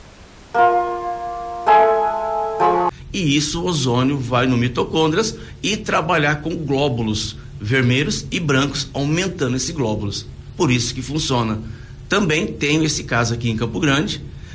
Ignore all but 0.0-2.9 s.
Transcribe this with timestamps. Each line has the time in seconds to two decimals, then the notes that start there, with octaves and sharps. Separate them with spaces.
0.54 A#3 F4
1.66 G#3 A4 E5 G#5
2.60 F3 G#3 B5 C#6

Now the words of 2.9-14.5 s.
e isso o ozônio vai no mitocôndrias e trabalhar com glóbulos vermelhos e brancos, aumentando esses glóbulos. Por isso que funciona. Também tenho esse caso aqui em Campo Grande,